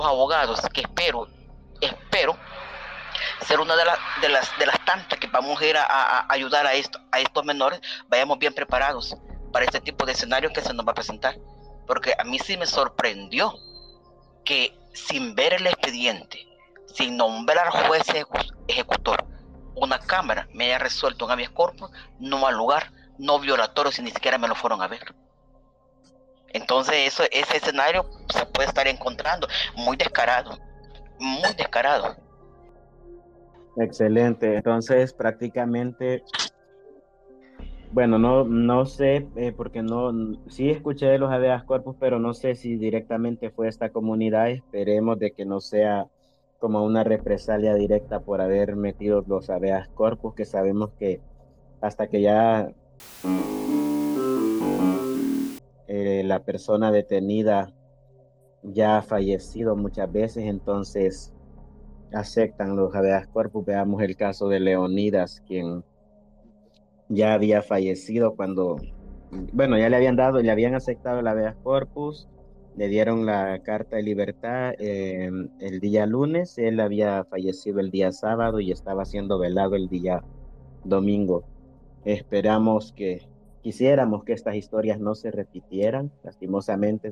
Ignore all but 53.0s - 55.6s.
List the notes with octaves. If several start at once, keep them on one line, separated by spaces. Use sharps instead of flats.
F#2
G#1
D2
C3
A2
G1
F#2
C3
D#1